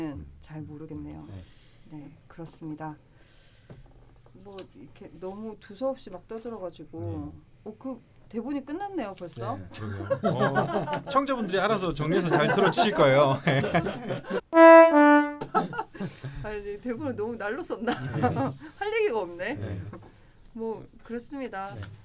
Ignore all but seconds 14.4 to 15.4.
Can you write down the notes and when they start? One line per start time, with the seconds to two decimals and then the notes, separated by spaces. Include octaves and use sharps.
14.55 E4
14.92 D4